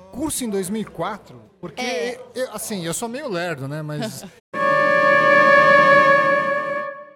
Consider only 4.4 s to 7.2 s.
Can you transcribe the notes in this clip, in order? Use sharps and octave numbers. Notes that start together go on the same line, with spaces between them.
C#5 D5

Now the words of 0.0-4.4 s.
curso em 2004? Porque, É. eu- assim, eu sou meio lerdo, né? Mas